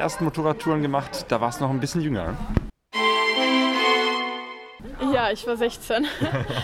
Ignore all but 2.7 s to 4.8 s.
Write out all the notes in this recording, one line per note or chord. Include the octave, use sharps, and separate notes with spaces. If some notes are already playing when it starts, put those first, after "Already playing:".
A3 E4 G4 C6
C4 E4 G4
B3 F#4 A4 C6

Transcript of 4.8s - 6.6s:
Ja, ich war 16.